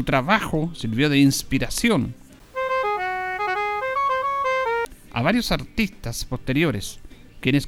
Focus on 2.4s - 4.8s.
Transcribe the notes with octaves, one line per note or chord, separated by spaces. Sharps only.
C5
C5
G#4
F#4
G#4
F#4
G#4
C5
C#5
C5
C#5
C5
A#4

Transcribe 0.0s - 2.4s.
trabajo sirvió de inspiración